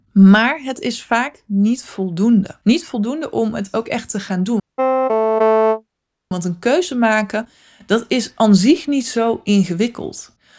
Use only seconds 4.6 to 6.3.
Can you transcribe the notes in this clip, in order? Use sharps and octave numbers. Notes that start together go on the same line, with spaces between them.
C4
A3
A3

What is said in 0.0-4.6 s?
Maar het is vaak niet voldoende. Niet voldoende om het ook echt te gaan doen.